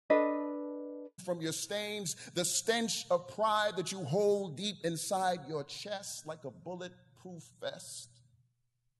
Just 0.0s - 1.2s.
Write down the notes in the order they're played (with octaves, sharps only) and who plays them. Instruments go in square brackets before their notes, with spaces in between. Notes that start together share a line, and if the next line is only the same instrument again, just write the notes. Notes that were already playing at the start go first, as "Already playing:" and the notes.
[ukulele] D4 A4 B4 D#5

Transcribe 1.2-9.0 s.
from your stains, the stench of pride that you hold deep inside your chest like a bulletproof vest.